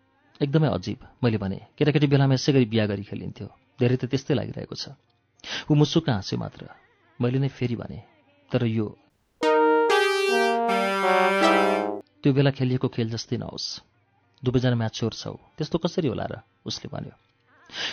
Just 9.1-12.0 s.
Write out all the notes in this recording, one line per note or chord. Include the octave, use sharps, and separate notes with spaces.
D#4 A#4
G4 G#4
A#3
G3
F#3
G#2 E4 G4 E5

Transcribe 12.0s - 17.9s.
त्यो बेला खेलिएको खेल जस्तै नहोस्। दुवैजना म्याच्योर छौ। त्यस्तो कसरी होला र? उसले भन्यो।